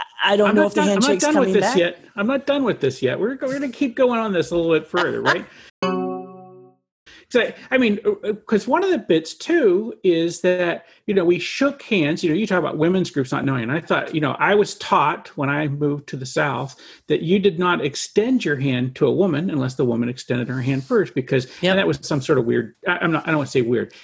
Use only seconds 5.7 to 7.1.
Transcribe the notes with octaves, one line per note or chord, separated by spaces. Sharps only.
C3 F#3 F#4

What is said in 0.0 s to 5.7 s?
I don't I'm know if done, the handshake's coming back. I'm not done with this back. yet. I'm not done with this yet. We're, we're going to keep going on this a little bit further, right?